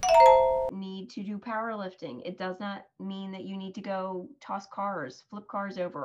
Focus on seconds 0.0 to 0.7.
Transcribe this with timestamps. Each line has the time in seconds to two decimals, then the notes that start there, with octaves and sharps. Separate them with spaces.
0.03 F#5
0.09 E5
0.14 A#5
0.20 C5
0.26 A5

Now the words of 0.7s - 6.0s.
need to do powerlifting. It does not mean that you need to go toss cars, flip cars over,